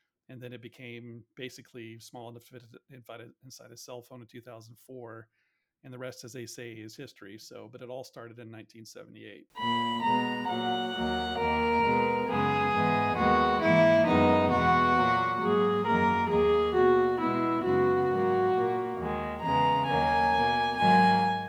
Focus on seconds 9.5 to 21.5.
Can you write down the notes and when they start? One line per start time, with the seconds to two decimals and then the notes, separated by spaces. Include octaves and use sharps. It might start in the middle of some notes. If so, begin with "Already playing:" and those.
9.59 A#2 A#3 B5
10.03 B2 G#3 B3 A#5
10.48 A#2 F#3 A#3 F#5
10.93 D#2 D#3 F#3 A#3
11.38 D#2 D#3 A#3 A#4
11.82 B2 G#3 B3
12.26 F#2 C#3 G#3 B3 G#4
12.71 G#2 E3 B3
13.16 D#2 D#3 G#3 B3 F#4
13.61 G#2 E3 A#3 E4
14.06 F#2 D#3 G#3 B3 D#4
14.51 E2 B2 G#3 B3 F#4
14.96 A#2 F#3 A#3
15.40 G#2 F#3 A#3 G#4
15.85 F#2 D#3 F#3 A#3 A#4
16.29 D#2 D#3 A#3 G#4
16.74 B2 A#3 F#4
17.19 B2 G#3 B3 E4
17.64 F#2 C#3 G#3 B3 F#4
18.09 G#2 F#3 A#3
18.54 A#2 A#3
18.98 D#2 D#3 G#3
19.42 E2 C#3 E3 G#3 B3 A#5
19.87 D#2 D#3 F#3 A#3 G#5
20.32 B2 A#3
20.76 G#2 D#3 F#3 A#3 G#5